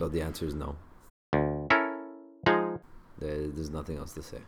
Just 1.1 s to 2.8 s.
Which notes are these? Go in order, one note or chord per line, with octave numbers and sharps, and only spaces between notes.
D2
C#4 E4 A4 A#4
F3 G#3 D#4 G#4